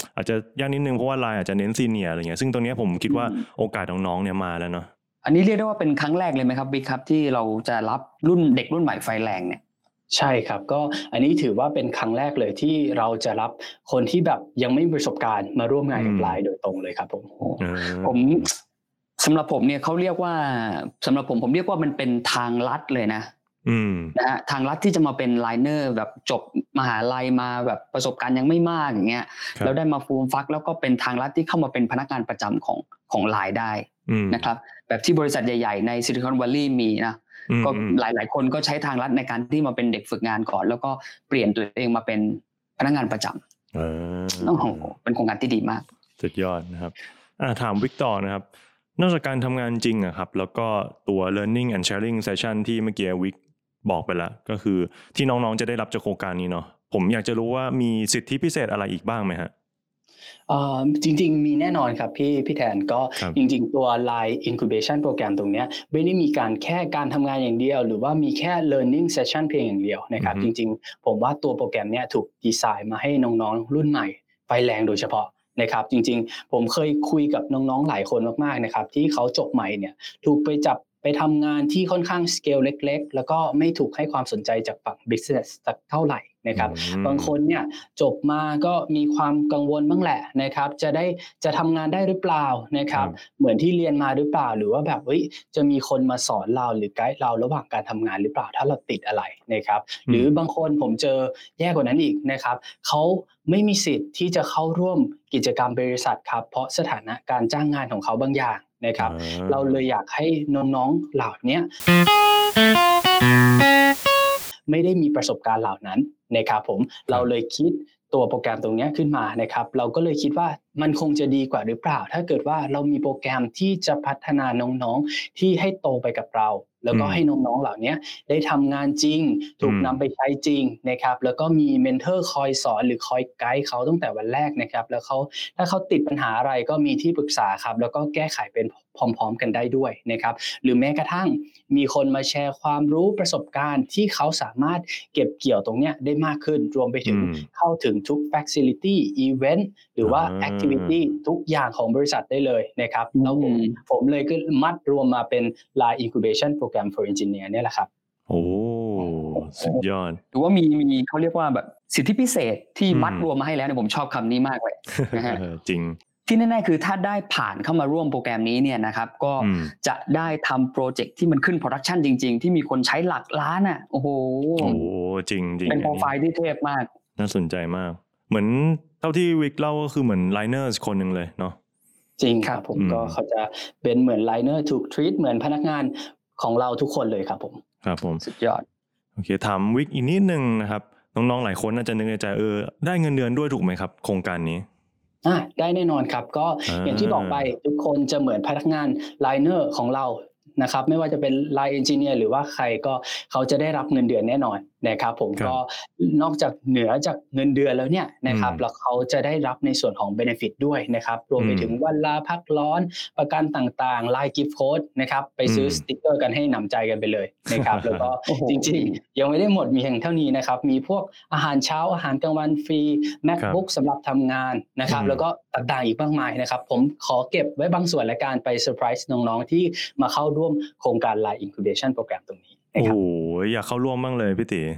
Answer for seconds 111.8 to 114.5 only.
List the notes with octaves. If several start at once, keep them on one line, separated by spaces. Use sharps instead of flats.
F3
G#4
A3
F4
F#4
B2
C#4
C#5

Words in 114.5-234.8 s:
ไม่ได้มีประสบการณ์เหล่านั้นนะครับผมเราเลยคิดตัวโปรแกรมตรงนี้ขึ้นมานะครับ เราก็เลยคิดว่ามันคงจะดีกว่าหรือเปล่า ถ้าเกิดว่าเรามีโปรแกรมที่จะพัฒนาน้องๆที่ให้โตไปกับเราแล้วก็ให้น้องๆเหล่านี้ได้ทำงานจริงถูกนำไปใช้จริงนะครับ แล้วก็มีเมนเทอร์คอยสอนหรือคอยไกด์เขาตั้งแต่วันแรกนะครับ แล้วเขาถ้าเขาติดปัญหาอะไรก็มีที่ปรึกษาครับ แล้วก็แก้ไขเป็นพร้อม ๆ กันได้ด้วยนะครับ หรือแม้กระทั่งมีคนมาแชร์ความรู้ประสบการณ์ที่เขาสามารถ เก็บเกี่ยวตรงเนี้ยได้มากขึ้น รวมไปถึงอืมเข้าถึงทุก facility event หรือว่าอ่า activity ทุกอย่างของบริษัทได้เลยนะครับแล้วผมอืมผมเลยก็มัดรวมมาเป็น Line Incubation Program for Engineer เนี่ยแหละครับ โอ้สุดยอดหรือว่ามีมีเขาเรียกว่าแบบสิทธิพิเศษที่อืมมัดรวมมาให้แล้วเนี่ยผมชอบคำนี้มากเลยนะฮะเออจริง ที่แน่ๆคือถ้าได้ผ่านเข้ามาร่วมโปรแกรมนี้เนี่ยนะครับก็อืมจะได้ทำ project ที่มันขึ้น production จริง ๆ ที่มีคนใช้หลักล้านอะโอ้โห โอ้จริงจริงเป็นโปรไฟล์ที่เทพมากน่าสนใจมากเหมือนเท่าที่วิกเล่าก็คือเหมือนไลเนอร์คนหนึ่งเลยเนาะจริงคครัรับบผมอืมก็เขาจะ เป็นเหมือน Liner ถูก treat เหมือนพนักงาน ของเราทุกคนเลยครับผมครับผมสุดยอดโอเคถามวิกอีกนิดนึงนะครับน้องๆหลายคนน่าจะนึกในใจเออได้เงินเดือนด้วยถูกไหมครับ โครงการนี้อะได้แน่นอนครับ ก็อ่าอย่างที่บอกไปทุกคนจะเหมือนพนักงาน Liner ของเรา นะครับไม่ว่าจะเป็น Line Engineer หรือว่าใครก็ เขาจะได้รับเงินเดือนแน่นอนนะครับผมครับก็ นอกจากเหนือจากเงินเดือนแล้วเนี่ยนะครับอืมแล้วเขาจะได้รับในส่วนของ benefit ด้วยนะครับรวมไปอืมถึงวันลาพักร้อน ประกันต่างๆ Line Gift Code นะครับไปซื้ออมสติกเกอร์กันให้หนำใจกันไปเลยนะครับแล้วก็โอ้โหจริงๆ ยังไม่ได้หมดมีเพียงเท่านี้นะครับมีพวก อาหารเช้าอาหารกลางวันฟรี MacBook สำหรับทำงานนะครับอืมแล้วก็ต่างๆอีกมากมายนะครับผมขอเก็บไว้บางส่วนและการไปเซอร์ไพรส์น้องๆ ที่ มาเข้าร่วมโครงการ Line Incubation โปรแกรมตรงนี้นะ โอ้ครับโห อยากเข้าร่วมบ้างเลยพี่ติ